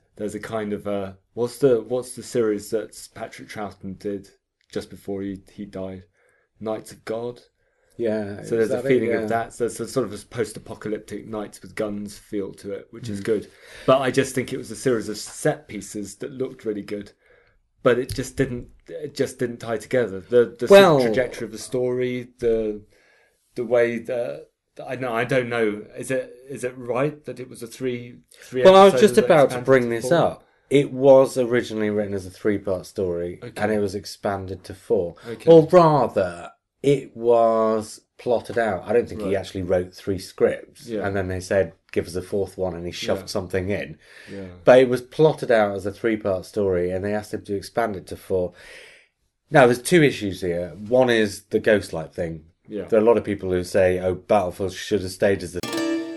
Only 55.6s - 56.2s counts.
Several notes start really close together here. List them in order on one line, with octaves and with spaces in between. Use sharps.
D4 A#4 E4 D5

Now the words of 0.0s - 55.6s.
There's a kind of a what's the what's the series that Patrick Troughton did just before he he died? Knights of God. yeah. So there's a it? feeling Yeah. of that. So there's a sort of a post-apocalyptic knights with guns feel to it, which is Mm. good. But I just think it was a series of set pieces that looked really good, but it just didn't. It just didn't tie together. The the Well- trajectory of the story, the the way that. I know. I don't know. Is it is it right that it was a three three? Well, I was just about to bring this four? up. It was originally written as a three-part story, Okay. and it was expanded to four. Okay. Or rather, it was plotted out. I don't think he actually wrote three scripts, Yeah. and then they said, "Give us a fourth one," and he shoved Yeah. something in. Yeah. But it was plotted out as a three-part story, and they asked him to expand it to four. Now, there's two issues here. One is the Ghostlight thing. Yeah. There are a lot of people who say, oh, Battlefield should have stayed as the